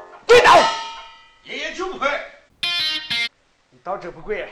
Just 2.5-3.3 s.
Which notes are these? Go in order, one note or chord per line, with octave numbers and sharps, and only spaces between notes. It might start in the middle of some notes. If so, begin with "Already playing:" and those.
F4
D#4
A#3